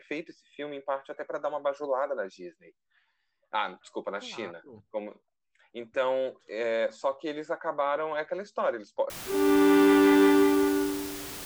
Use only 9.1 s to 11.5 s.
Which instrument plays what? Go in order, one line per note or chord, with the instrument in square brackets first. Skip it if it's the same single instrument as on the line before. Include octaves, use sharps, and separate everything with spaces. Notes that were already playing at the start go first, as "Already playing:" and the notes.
[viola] D4 G4